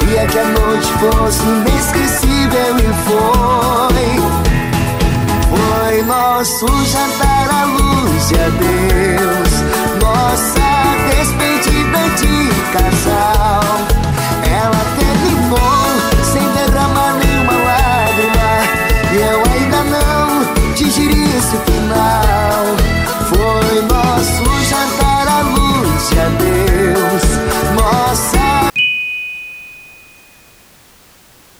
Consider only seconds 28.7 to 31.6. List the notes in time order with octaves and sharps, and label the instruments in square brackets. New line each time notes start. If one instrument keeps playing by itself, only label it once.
[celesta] D#7 F#7